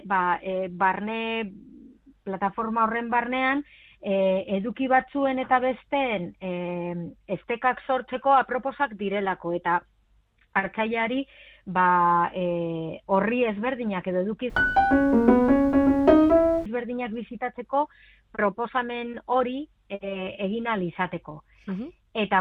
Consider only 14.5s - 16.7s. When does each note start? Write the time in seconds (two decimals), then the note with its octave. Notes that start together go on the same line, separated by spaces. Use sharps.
14.56 F#6
14.76 G5
14.91 C#4
15.13 A#3
15.28 B3
15.48 C#4
15.73 C#4
15.87 C#4
16.07 D#4
16.30 E4